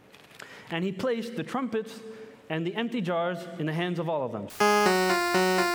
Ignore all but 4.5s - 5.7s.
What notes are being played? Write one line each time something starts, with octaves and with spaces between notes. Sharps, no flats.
G#3 G#4
F#3 F#4
F4
F#3 F#4
F4